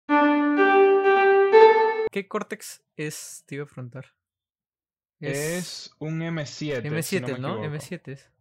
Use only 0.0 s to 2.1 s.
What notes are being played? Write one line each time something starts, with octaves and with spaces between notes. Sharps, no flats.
D4
G4
G4
A4